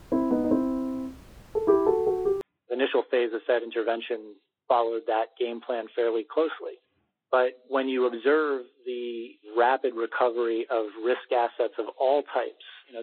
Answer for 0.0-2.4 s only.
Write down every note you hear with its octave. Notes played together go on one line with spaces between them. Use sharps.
C4 E4
B3 D#4
D#4
C4 E4
A4
E4 G4
F#4 A4
F#4 A4
G4